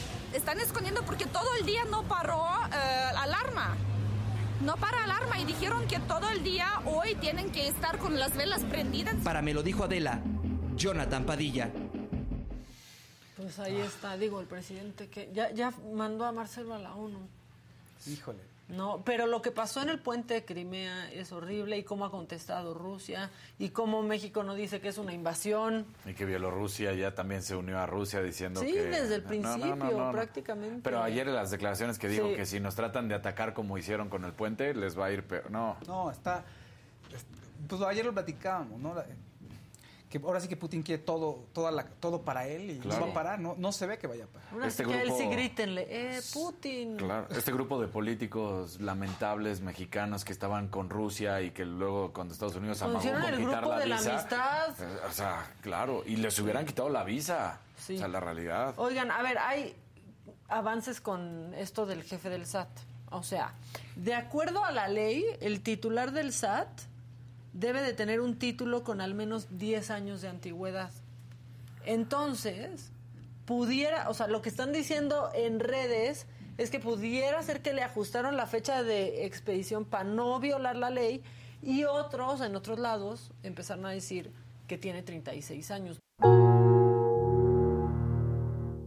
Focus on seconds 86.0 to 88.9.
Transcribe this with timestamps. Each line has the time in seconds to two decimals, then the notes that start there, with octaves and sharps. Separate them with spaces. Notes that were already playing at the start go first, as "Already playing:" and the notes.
86.22 A#2 F#4 A#4 G#5
87.15 D#2 A#2